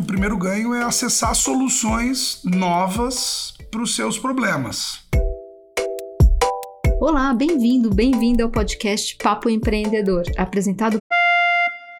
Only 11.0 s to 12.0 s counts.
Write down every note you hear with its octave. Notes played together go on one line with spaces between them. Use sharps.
F5